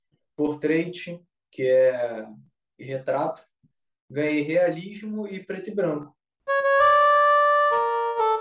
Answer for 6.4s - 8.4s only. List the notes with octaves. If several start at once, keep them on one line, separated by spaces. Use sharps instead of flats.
C#5
C#5
D5
A#4
A4